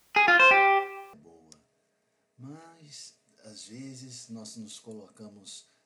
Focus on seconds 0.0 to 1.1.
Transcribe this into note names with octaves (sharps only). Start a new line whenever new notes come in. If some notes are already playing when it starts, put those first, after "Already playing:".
G#4
F4
C5
G4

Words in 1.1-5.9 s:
é boa. Mas às vezes nós nos colocamos